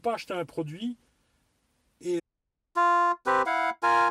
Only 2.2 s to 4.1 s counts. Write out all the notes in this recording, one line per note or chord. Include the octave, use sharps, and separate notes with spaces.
F4
C4 G4 B4
E4 F5 F#5
F4 A#4 G#5